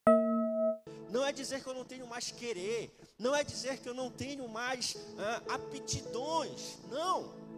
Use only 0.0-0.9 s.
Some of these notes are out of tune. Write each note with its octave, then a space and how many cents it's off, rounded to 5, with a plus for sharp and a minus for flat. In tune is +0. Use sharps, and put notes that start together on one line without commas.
A#3 -25 E5 -40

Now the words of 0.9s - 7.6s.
não é dizer que eu não tenho mais querer, não é dizer que eu não tenho mais ah, aptidões, não.